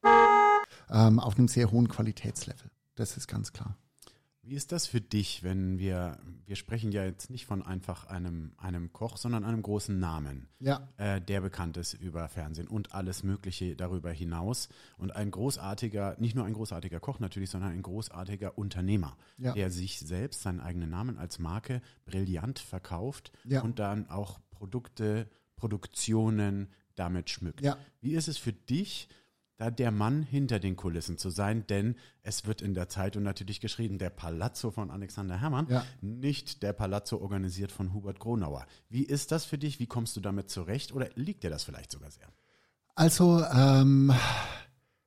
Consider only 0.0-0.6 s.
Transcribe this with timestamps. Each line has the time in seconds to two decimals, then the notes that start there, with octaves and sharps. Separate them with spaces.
0.04 A#3 G#4